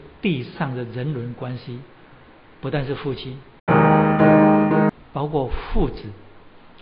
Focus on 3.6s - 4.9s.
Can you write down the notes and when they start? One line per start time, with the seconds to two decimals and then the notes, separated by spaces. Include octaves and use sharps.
3.68 F1 D#2 D#3 G#3 D#4
4.19 F1 D#2 D#3 G#3 D#4
4.70 D#3 G#3 D#4